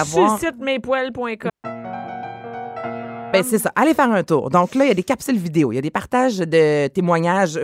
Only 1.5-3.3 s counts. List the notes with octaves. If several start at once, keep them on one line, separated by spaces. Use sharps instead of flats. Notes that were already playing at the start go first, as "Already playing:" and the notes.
A#2 E5
F#3 F#5
G5
A#2 F#5
A#2 G5
A#3
F#5
A#3
E5
A#2 F5
A#3